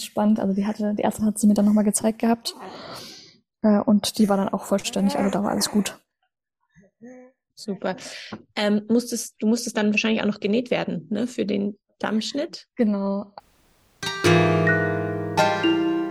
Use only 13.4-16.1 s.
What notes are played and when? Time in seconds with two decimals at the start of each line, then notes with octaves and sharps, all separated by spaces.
14.03 G4 A#5
14.24 G#2 E3 A#3 F4
14.67 F#6 A#6
15.37 G3 F4 C5 D#5 G5 A5
15.63 E4 F7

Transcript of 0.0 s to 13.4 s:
spannend. Also die hatte, die Ärztin hat sie mir dann nochmal gezeigt gehabt. Äh, und die war dann auch vollständig, also da war alles gut. Super. Ähm, musstest, du musstest dann wahrscheinlich auch noch genäht werden, ne, für den Dammschnitt? Genau,